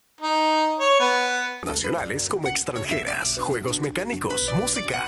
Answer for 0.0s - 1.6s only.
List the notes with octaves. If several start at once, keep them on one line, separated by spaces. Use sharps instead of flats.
D#4
C#5
B3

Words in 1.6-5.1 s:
nacionales como extranjeras, juegos mecánicos, música